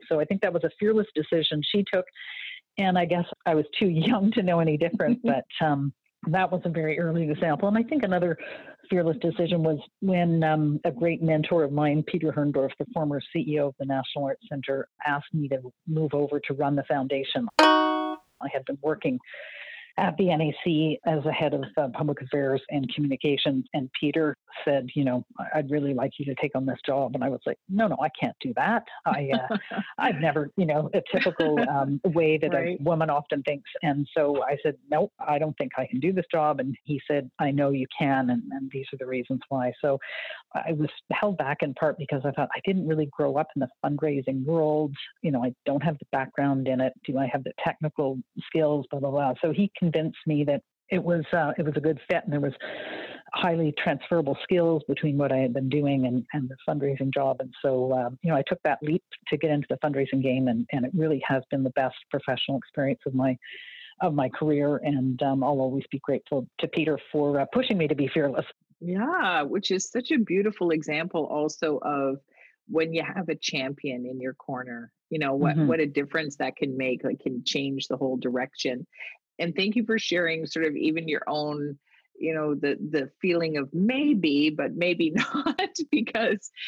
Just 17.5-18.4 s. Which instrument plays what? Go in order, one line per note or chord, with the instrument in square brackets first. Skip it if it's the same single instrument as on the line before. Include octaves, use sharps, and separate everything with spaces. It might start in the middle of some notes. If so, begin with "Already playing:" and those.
[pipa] D#4 F#4